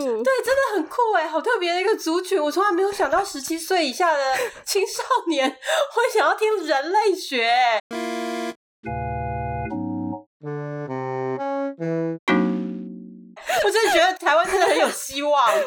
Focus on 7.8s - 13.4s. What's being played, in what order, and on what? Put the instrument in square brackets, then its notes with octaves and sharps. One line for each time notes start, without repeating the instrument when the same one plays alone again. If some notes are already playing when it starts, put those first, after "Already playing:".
[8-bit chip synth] A#3 E4 F4
[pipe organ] D2 A2 C3 B4 F5 G#5
G#2 F#3 B3 C#4 D#4
[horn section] D3
C3
C#4
E3
[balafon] F#3 A#3 C4 D4 D#4 F#4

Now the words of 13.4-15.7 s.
我真的觉得台湾真的很有希望，